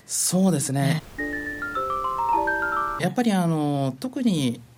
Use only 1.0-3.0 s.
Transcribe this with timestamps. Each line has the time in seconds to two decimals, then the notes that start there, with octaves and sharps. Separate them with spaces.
1.18 D4 F4 A4 D5 A#6
1.33 A6
1.46 A6
1.62 F6
1.75 G4 C5 E6
1.90 D6
2.04 C6
2.18 A#5
2.29 A#5
2.33 E4 G4 D5 A5
2.47 G6
2.62 F6
2.72 E6
2.77 D6